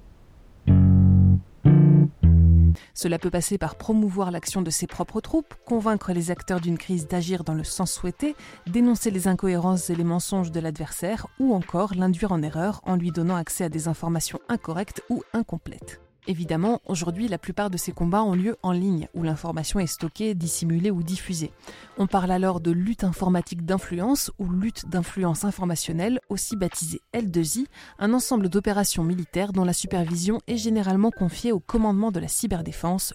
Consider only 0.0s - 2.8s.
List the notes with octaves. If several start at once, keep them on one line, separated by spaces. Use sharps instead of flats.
F#1 F#2
D3 D#3 F3
E2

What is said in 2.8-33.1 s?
Cela peut passer par promouvoir l'action de ses propres troupes, convaincre les acteurs d'une crise d'agir dans le sens souhaité, dénoncer les incohérences et les mensonges de l'adversaire, ou encore l'induire en erreur en lui donnant accès à des informations incorrectes ou incomplètes. Évidemment, aujourd'hui, la plupart de ces combats ont lieu en ligne, où l'information est stockée, dissimulée ou diffusée. On parle alors de lutte informatique d'influence ou lutte d'influence informationnelle, aussi baptisée L2I, un ensemble d'opérations militaires dont la supervision est généralement confiée au commandement de la cyberdéfense,